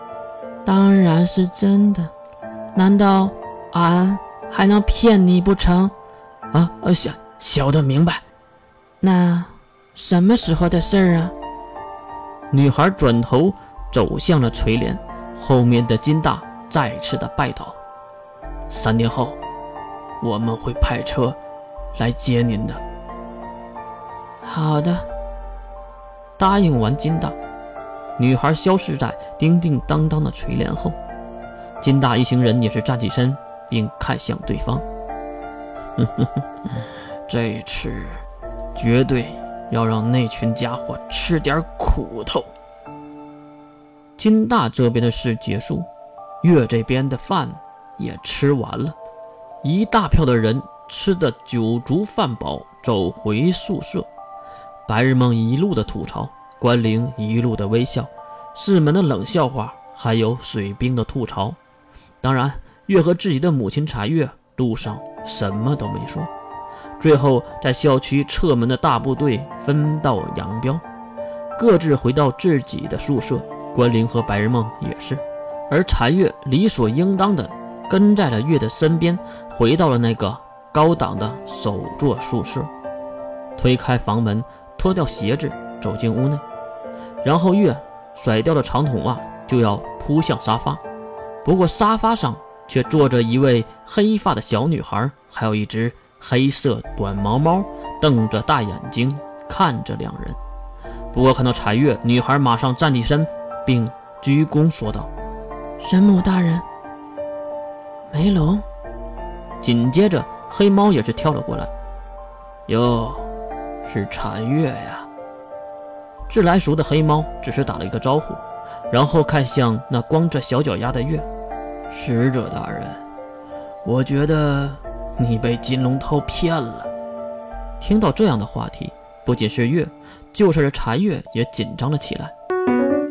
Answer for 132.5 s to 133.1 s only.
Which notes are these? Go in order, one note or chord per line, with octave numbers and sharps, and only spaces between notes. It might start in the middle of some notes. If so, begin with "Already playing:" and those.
Already playing: F#4
B3
C#4
D4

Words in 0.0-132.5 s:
当然是真的，难道俺还能骗你不成？啊，小小的明白。那什么时候的事儿啊？女孩转头走向了垂帘，后面的金大再次的拜倒。三天后，我们会派车来接您的。好的。答应完金大，女孩消失在叮叮当当的垂帘后。金大一行人也是站起身，并看向对方。这次绝对要让那群家伙吃点苦头。金大这边的事结束，月这边的饭也吃完了，一大票的人吃的酒足饭饱，走回宿舍。白日梦一路的吐槽，关灵一路的微笑，士门的冷笑话，还有水兵的吐槽。当然，月和自己的母亲柴月路上什么都没说。最后在校区侧门的大部队分道扬镳，各自回到自己的宿舍。关灵和白日梦也是，而禅月理所应当的跟在了月的身边，回到了那个高档的首座宿舍。推开房门，脱掉鞋子，走进屋内，然后月甩掉了长筒袜，就要扑向沙发。不过沙发上却坐着一位黑发的小女孩，还有一只黑色短毛猫，瞪着大眼睛看着两人。不过看到禅月，女孩马上站起身，并鞠躬说道：“神母大人。”梅龙。紧接着，黑猫也是跳了过来。哟。是禅月呀！自来熟的黑猫只是打了一个招呼，然后看向那光着小脚丫的月。使者大人，我觉得你被金龙头骗了。听到这样的话题，不仅是月，就是禅月也紧张了起来。